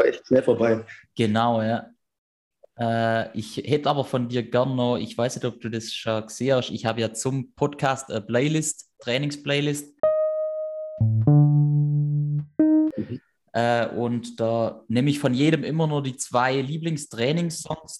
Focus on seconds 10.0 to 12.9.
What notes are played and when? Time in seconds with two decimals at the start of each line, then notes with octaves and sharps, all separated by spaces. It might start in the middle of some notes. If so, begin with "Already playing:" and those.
10.03 D#5
11.01 A2
11.27 D3
12.60 D#4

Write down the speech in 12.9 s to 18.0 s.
Mhm. Äh, und da nehme ich von jedem immer nur die zwei Lieblingstrainingssongs,